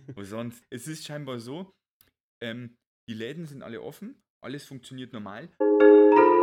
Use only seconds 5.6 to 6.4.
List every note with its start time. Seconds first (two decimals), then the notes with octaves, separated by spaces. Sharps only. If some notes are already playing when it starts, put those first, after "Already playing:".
Already playing: D#4 G#4 C5
5.80 D#4 G#4 C5
6.12 A#5
6.16 F4 A4 C5 B5